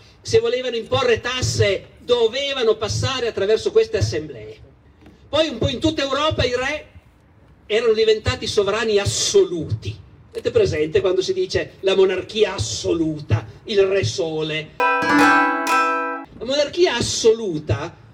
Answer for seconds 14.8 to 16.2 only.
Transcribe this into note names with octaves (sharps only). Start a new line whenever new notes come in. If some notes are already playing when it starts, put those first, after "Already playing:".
Already playing: C#4 B4 E5 G5
E4
D4
C#4 B4 E5 G5
B4 E5 G5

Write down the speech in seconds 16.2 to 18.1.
La monarchia assoluta